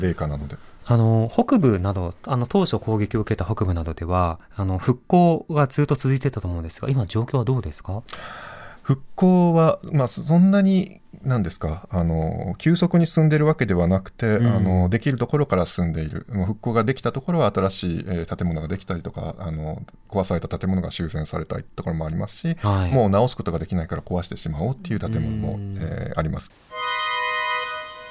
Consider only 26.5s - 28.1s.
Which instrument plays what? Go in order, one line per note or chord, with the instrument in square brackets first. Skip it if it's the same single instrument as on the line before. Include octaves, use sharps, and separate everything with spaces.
[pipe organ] B4 D#5 C6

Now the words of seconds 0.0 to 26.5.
冷夏なので。あの北部などあの当初攻撃を受けた北部などではあの復興がずっと続いてたと思うんですが今状況はどうですか？復興は、まあ、そんなに何ですか？あの急速に進んでいるわけではなくて、うん、あのできるところから進んでいる。復興ができたところは新しい、えー、建物ができたりとかあの壊された建物が修繕されたところもありますし、はい、もう直すことができないから壊してしまおうっていう建物も、うん、えー、あります。